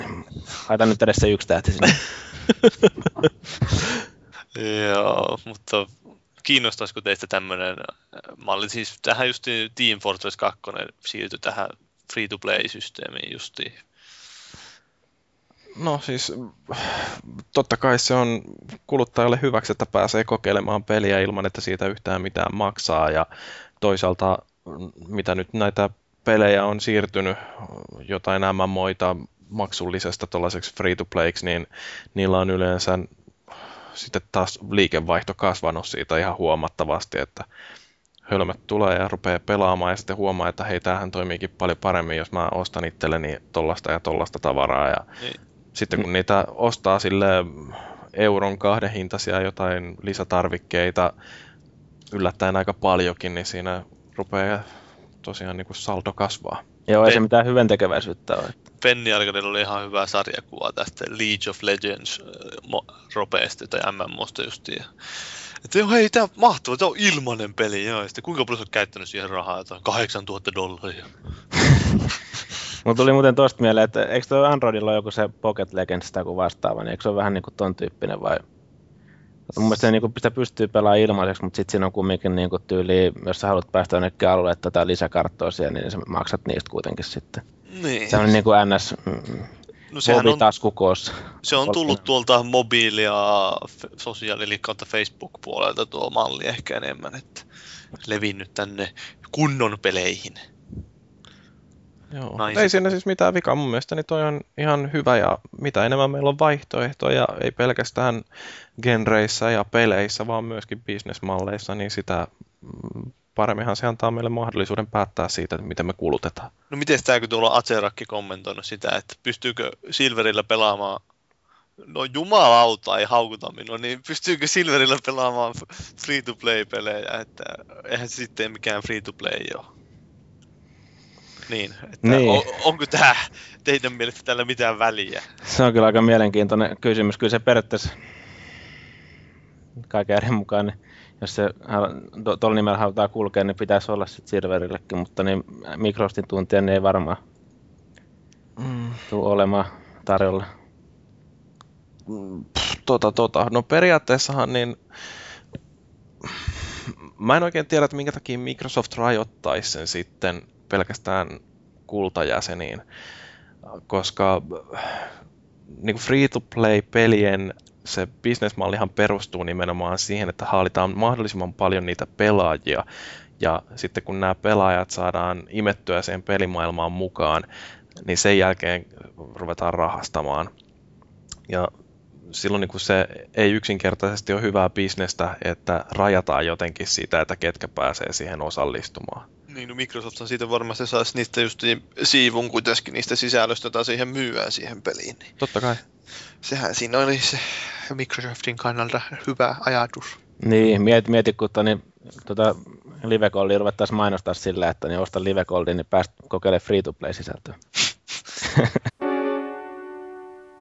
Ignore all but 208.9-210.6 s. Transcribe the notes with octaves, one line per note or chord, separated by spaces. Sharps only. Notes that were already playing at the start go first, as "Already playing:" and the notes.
C#4 D4 F#4 G#4 D5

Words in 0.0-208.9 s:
Niin laitan nyt edes se yksi tähti sinne. Joo, mutta kiinnostaisiko teistä tämmöinen malli? Siis tähän just Team Fortress 2 siirtyi tähän free-to-play-systeemiin justiin. No siis totta kai se on kuluttajalle hyväksi, että pääsee kokeilemaan peliä ilman, että siitä yhtään mitään maksaa ja toisaalta mitä nyt näitä pelejä on siirtynyt, jotain MMOita maksullisesta tuollaiseksi free-to-playksi, niin niillä on yleensä sitten taas liikevaihto kasvanut siitä ihan huomattavasti, että hölmät tulee ja rupeaa pelaamaan ja sitten huomaa, että hei, tämähän toimiikin paljon paremmin, jos mä ostan itselleni tollasta ja tollasta tavaraa. Ja niin. sitten kun niitä ostaa sille euron kahden hintaisia jotain lisätarvikkeita yllättäen aika paljonkin, niin siinä rupeaa tosiaan niin kuin saldo kasvaa. Joo, ei se mitään hyvän tekeväisyyttä ole. Penny Arcadeilla oli ihan hyvä sarjakuva tästä League of Legends äh, ropeesta tai MMOsta justiin. Että joo, hei, tää mahtava, tää on ilmanen peli, joo. Ja sitten kuinka paljon olet käyttänyt siihen rahaa, että 8000 dollaria. Mulla tuli muuten tosta mieleen, että eikö tuo Androidilla ole joku se Pocket Legends tai vastaava, niin eikö se ole vähän niin kuin ton tyyppinen vai mun mielestä niin sitä pystyy pelaamaan ilmaiseksi, mutta sitten siinä on kumminkin niin kuin tyyli, jos sä haluat päästä jonnekin alueelle tätä lisäkarttoa siellä, niin sä maksat niistä kuitenkin sitten. Niin. Se on niin kuin NS mm, no, sehän on, taskukoossa. Se on tullut tuolta mobiili- ja sosiaali- eli kautta Facebook-puolelta tuo malli ehkä enemmän, että levinnyt tänne kunnon peleihin. Joo. Ei siinä siis mitään vikaa. Mun mielestä niin toi on ihan hyvä ja mitä enemmän meillä on vaihtoehtoja, ei pelkästään genreissä ja peleissä, vaan myöskin bisnesmalleissa, niin sitä mm, paremminhan se antaa meille mahdollisuuden päättää siitä, että miten me kulutetaan. No miten tämä, kun tuolla Acerakki kommentoinut sitä, että pystyykö Silverillä pelaamaan No jumalauta, ei haukuta minua, niin pystyykö Silverillä pelaamaan free-to-play-pelejä, että eihän se sitten mikään free-to-play ole. Niin, että niin. On, onko tämä teidän mielestä tällä mitään väliä? Se on kyllä aika mielenkiintoinen kysymys. Kyllä se periaatteessa kaiken eri mukaan, niin jos se tuolla nimellä halutaan kulkea, niin pitäisi olla sitten serverillekin, mutta niin Microsoftin tuntia niin ei varmaan mm. tule olemaan tarjolla. Tota, tota. No periaatteessahan niin mä en oikein tiedä, että minkä takia Microsoft rajoittaisi sen sitten pelkästään kultajäseniin, koska niin free-to-play-pelien se bisnesmallihan perustuu nimenomaan siihen, että haalitaan mahdollisimman paljon niitä pelaajia, ja sitten kun nämä pelaajat saadaan imettyä siihen pelimaailmaan mukaan, niin sen jälkeen ruvetaan rahastamaan. Ja silloin niin kuin se ei yksinkertaisesti ole hyvää bisnestä, että rajataan jotenkin sitä, että ketkä pääsee siihen osallistumaan. Niin, no Microsoft siitä varmasti saisi niistä just siivun kuitenkin niistä sisällöstä, jota siihen myyään siihen peliin. Niin Totta kai. sehän siinä oli se Microsoftin kannalta hyvä ajatus. Niin, mieti, mieti kun toni, tota, Live Goldia ruvettaisiin mainostaa sillä, että niin osta Live Goldin, niin pääst kokeilemaan free-to-play-sisältöä.